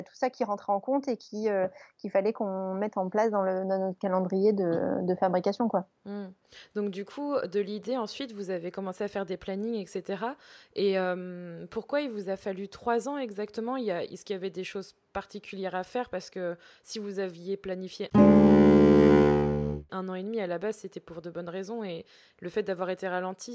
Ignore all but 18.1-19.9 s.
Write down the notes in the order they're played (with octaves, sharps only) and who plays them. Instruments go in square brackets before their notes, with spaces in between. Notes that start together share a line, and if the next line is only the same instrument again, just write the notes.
[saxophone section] D2 [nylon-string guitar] G#3 D4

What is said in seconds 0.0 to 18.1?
a tout ça qui rentre en compte et qui euh, qu'il fallait qu'on mette en place dans, le, dans notre calendrier de, de fabrication, quoi. Mmh. Donc du coup, de l'idée, ensuite, vous avez commencé à faire des plannings, etc. Et euh, pourquoi il vous a fallu trois ans exactement? Il y Est-ce qu'il y avait des choses particulière à faire? Parce que si vous aviez planifié